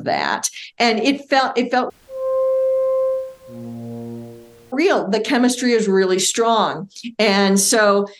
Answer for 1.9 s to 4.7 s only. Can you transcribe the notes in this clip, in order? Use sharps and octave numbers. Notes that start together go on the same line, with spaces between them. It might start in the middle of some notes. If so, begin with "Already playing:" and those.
C5
A#2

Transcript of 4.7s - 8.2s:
real. The chemistry is really strong. And so